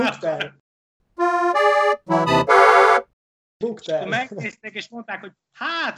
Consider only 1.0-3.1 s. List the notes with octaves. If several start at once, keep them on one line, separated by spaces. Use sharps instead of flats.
F4
G#4 D5
E3 F#3 E4
D#2 C3 E3 A5 B5 D#6
G4 A4 B4 C#5 F5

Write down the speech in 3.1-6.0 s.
Buktál. Megnézték és mondták, hogy hát,